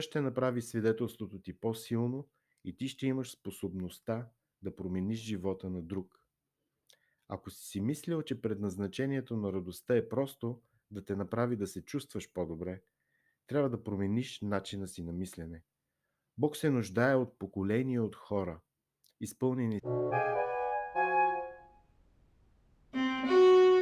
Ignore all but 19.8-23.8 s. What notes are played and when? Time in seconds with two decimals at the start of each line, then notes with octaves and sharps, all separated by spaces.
19.84 D2 B2
20.12 G4 G#4 D#5 F5 G5 G#5
20.35 B4 D5 F#5 G#5
20.95 F3 F4 F#4 C5 G#5
22.94 C4
23.26 F#4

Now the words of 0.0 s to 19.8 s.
ще направи свидетелството ти по-силно и ти ще имаш способността да промениш живота на друг. Ако си си мислил, че предназначението на радостта е просто да те направи да се чувстваш по-добре, трябва да промениш начина си на мислене. Бог се нуждае от поколения от хора, изпълнени